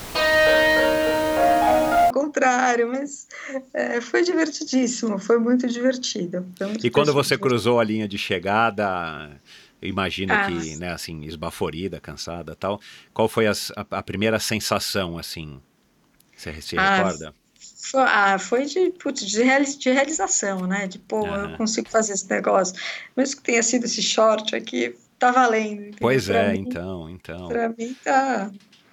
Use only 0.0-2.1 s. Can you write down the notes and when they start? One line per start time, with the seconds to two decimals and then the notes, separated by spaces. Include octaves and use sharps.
0.15 D#4 B4
0.46 A#4 C#5
0.76 A#4 C#5
1.06 A#4
1.37 C#5 F5
1.62 G#5
1.67 D#5 F#5
1.92 F5